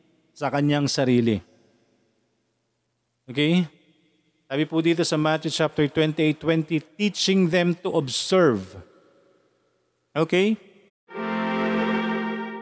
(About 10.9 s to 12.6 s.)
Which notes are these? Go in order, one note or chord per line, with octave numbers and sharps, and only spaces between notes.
F3 A3 C4 G4 A#4